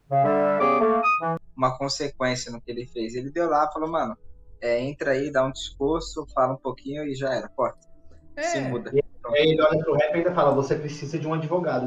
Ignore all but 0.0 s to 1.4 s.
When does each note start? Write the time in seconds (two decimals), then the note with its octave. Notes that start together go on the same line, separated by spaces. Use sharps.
0.10 C#3
0.24 D3 G3 E5
0.60 C#3 G3 B3 G#4 C#5 D6
0.80 A3 A#3
1.03 D#6
1.21 E3